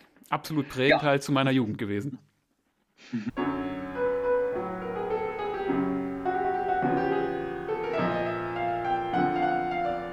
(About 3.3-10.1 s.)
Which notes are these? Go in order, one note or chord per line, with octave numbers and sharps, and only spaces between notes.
F#2 D3 F#3 C#5
B4
B4
A2 F#3
A#4
G#4
A4
A4
G#4
G4
F#2 C#3 F#3
F#4
G4
F#4
G4
F#4
E2 C#3 F3 F#4
G4
G#4
A4
A#4
E5
A#2 F3 D#5
D#5
E5
F5
G5
F2 D3 F3 F#5
F5
F#5
F5
D5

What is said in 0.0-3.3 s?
Absolut prägend ja. halt zu meiner Jugend gewesen.